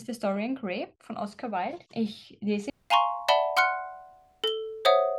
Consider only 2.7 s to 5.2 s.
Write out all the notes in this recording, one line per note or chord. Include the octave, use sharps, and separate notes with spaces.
F5 G#5 A#5 C6 C#6
D5 E5 F#5 A5 B5 G7
F#5 C6 F6 F#6 C#7
A4 G7
C5 C#5 E5 F#5 D#6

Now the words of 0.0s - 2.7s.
der Dorian Gray von Oscar Wilde. Ich lese